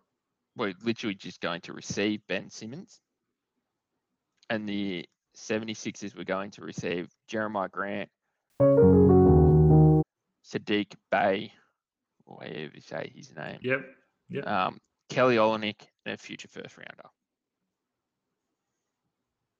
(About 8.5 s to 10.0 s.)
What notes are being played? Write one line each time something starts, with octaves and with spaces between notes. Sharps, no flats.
C#3 C#5
F#2 A#4
G#4
C#3 F#4
D#2
D#2
D#3